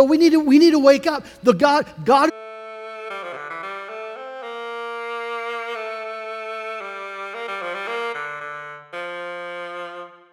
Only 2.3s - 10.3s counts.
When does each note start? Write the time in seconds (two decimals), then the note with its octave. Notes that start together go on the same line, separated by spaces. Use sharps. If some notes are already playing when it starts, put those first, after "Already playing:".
Already playing: A3
3.10 G3
3.23 F3
3.33 C3
3.37 D3
3.50 E3
3.63 G3
3.89 A3
4.17 C4
4.43 A#3
5.75 A3
6.81 G3
7.34 A#3
7.48 G3
7.62 F3
7.74 G3
7.88 A#3
8.14 D3
8.41 D3
8.93 F3